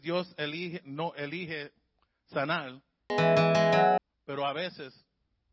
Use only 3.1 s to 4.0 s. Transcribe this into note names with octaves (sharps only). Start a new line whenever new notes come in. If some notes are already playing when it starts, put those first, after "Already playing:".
Already playing: G#3 B3
E3
E3
G#3
F#3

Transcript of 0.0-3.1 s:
Dios elige, no elige sanar,